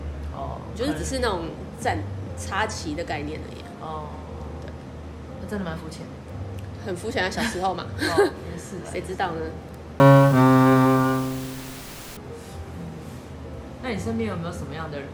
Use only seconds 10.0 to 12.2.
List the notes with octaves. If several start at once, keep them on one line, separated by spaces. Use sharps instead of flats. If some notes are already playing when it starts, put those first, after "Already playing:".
Already playing: C#3
C3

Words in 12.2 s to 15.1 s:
嗯，那你身边有没有什么样的